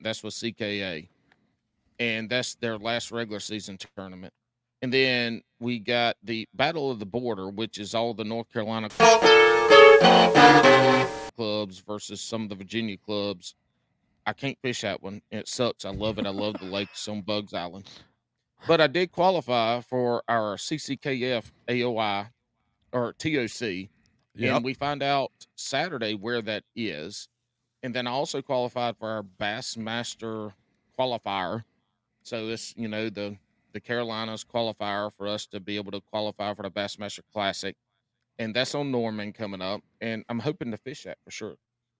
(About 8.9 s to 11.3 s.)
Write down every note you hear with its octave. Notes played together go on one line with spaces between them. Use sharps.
A3 A#3
A#2 D4 A4
G#4 A4 C#5
F2 A3
A#2 C#3 A#3
B2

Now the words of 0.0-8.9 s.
That's with CKA, and that's their last regular season tournament. And then we got the Battle of the Border, which is all the North Carolina